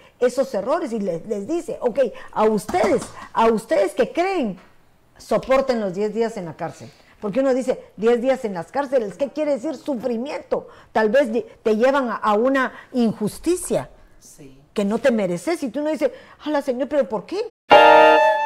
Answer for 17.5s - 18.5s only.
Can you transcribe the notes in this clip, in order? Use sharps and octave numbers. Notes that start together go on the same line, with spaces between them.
D#4 A#4 D5 D#5 F5 G#5 A5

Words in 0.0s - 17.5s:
esos errores y les, les dice, ok, a ustedes, a ustedes que creen soporten los 10 días en la cárcel. Porque uno dice 10 días en las cárceles, ¿qué quiere decir sufrimiento? Tal vez te llevan a, una injusticia que no te mereces. Y tú no dices, hola Señor, pero ¿por qué?